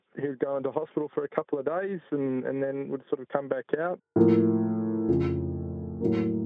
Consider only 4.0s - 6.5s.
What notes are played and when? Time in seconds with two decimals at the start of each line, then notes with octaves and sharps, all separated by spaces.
4.16 A2 F3 A#3
5.08 F2 C#3 F3
6.00 A2 F#3 A#3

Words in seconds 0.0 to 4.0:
he would go into hospital for a couple of days and and then would sort of come back out.